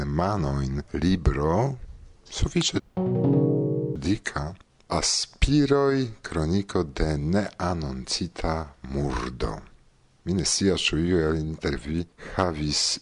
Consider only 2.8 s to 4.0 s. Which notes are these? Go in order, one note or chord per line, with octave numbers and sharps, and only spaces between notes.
F#3
B2
D#3
C#3
D#3